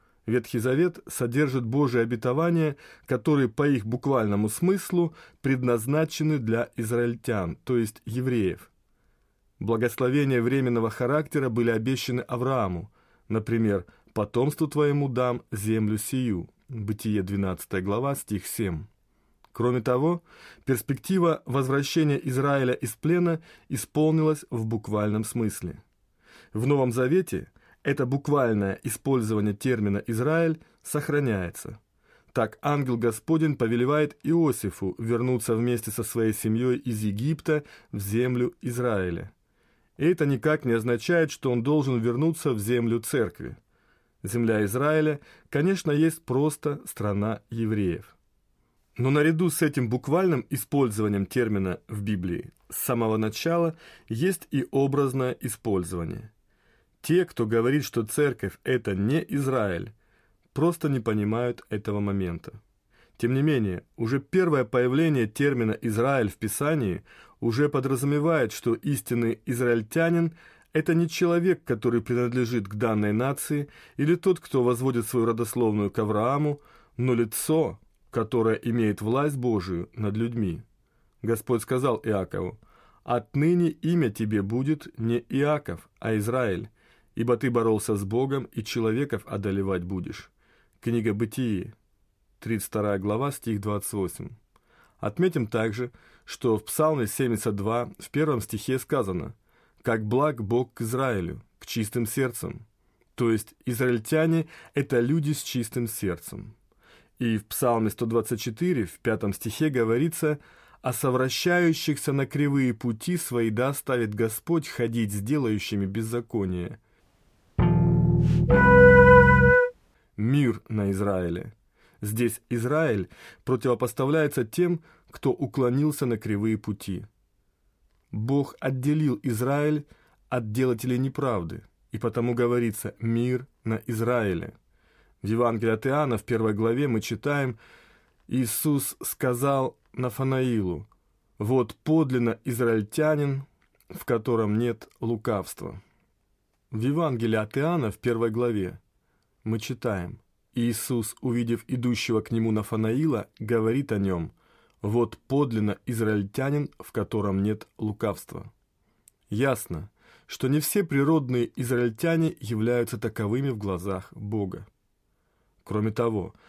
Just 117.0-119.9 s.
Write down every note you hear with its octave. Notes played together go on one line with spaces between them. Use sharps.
D#1 F3
F1 C2 C3 B4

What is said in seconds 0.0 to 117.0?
Ветхий Завет содержит Божие обетования, которые по их буквальному смыслу предназначены для израильтян, то есть евреев. Благословения временного характера были обещаны Аврааму, например, «потомству твоему дам землю сию». Бытие 12 глава, стих 7. Кроме того, перспектива возвращения Израиля из плена исполнилась в буквальном смысле. В Новом Завете это буквальное использование термина «Израиль» сохраняется. Так ангел Господень повелевает Иосифу вернуться вместе со своей семьей из Египта в землю Израиля. И это никак не означает, что он должен вернуться в землю церкви. Земля Израиля, конечно, есть просто страна евреев. Но наряду с этим буквальным использованием термина в Библии с самого начала есть и образное использование. Те, кто говорит, что церковь– это не Израиль, просто не понимают этого момента. Тем не менее, уже первое появление термина «Израиль» в Писании уже подразумевает, что истинный израильтянин это не человек, который принадлежит к данной нации, или тот, кто возводит свою родословную к Аврааму, но лицо, которое имеет власть Божию над людьми. Господь сказал Иакову, «Отныне имя тебе будет не Иаков, а Израиль, ибо ты боролся с Богом и человеков одолевать будешь». Книга Бытии, 32 глава, стих 28. Отметим также, что в Псалме 72 в первом стихе сказано– как благ Бог к Израилю, к чистым сердцам. То есть израильтяне– это люди с чистым сердцем. И в Псалме 124, в пятом стихе говорится «О совращающихся на кривые пути свои да ставит Господь ходить с делающими беззаконие.